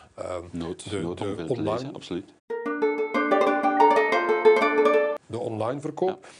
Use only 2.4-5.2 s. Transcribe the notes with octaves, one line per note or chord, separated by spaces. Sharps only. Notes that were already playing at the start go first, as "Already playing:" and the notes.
A#4
D4
A4
A4
D4 C5
G4 D5
C5
D4 D5
D4 G5
A4 A#5
D5
A4 D#5
F4 C5
A4
A4
C5
D4 D5
A4
D5
A4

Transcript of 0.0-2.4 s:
uh, nood, de, nood de online, absoluut.